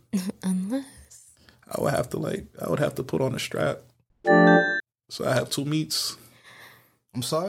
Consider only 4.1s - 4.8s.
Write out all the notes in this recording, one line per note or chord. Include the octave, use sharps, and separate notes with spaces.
F3 A3 D4 G4 A6
G6